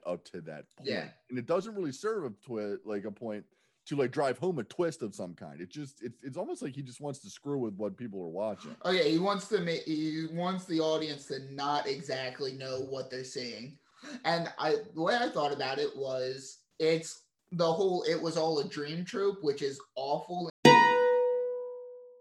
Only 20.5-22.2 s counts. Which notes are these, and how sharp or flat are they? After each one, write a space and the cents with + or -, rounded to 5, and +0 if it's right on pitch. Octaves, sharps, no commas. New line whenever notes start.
B4 +0 A#5 +10